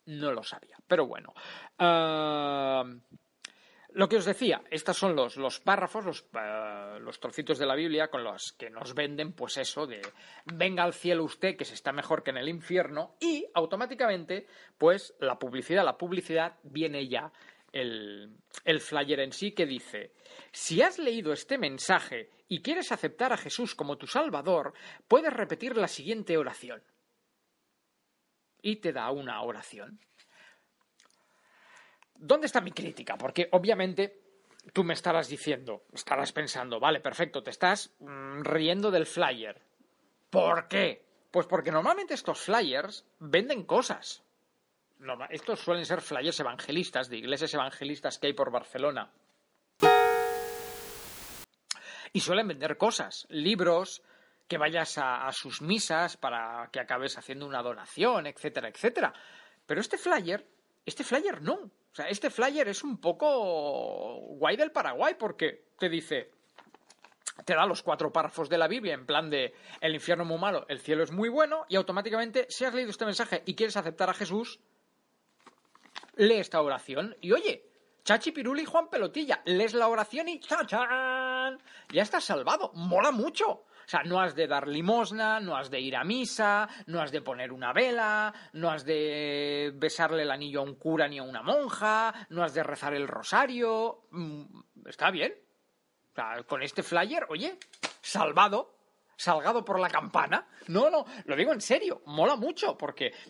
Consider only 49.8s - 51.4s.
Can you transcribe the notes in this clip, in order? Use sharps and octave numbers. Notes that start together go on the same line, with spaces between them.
G#4 A#4 F#5